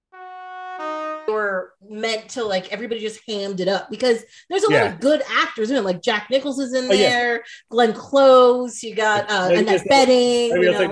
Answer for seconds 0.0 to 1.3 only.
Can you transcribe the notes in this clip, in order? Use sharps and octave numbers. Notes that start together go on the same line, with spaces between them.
F#4
D#4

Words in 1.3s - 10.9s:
were meant to like everybody just hammed it up? Because there's a lot of good actors in it, like Jack Nicholson's in Oh, yeah. there, Glenn Close, you got uh, Maybe Annette there's Bening. Maybe you I think know.